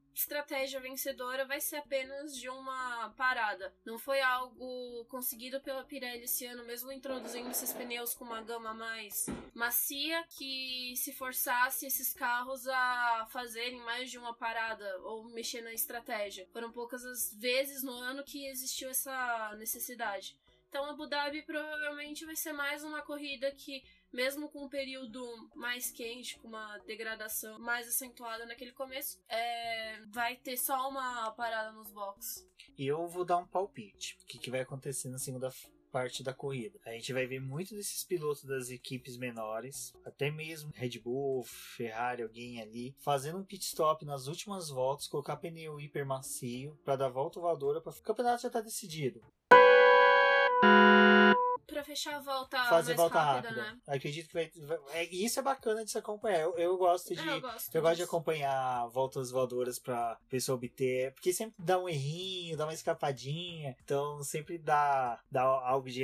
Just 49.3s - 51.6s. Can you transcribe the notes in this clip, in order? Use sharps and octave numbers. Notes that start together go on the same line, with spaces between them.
B4 C#5 G5 G#5
G#3 F#4 F5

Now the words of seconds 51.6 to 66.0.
Para fechar a volta fazer volta rápida, rápida. né? Acredito que vai, é, isso é bacana de se acompanhar. Eu, eu gosto de Ah, eu gosto eu gosto de acompanhar voltas voadoras pra pessoa obter, porque sempre dá um errinho, dá uma escapadinha, então sempre dá, dá algo de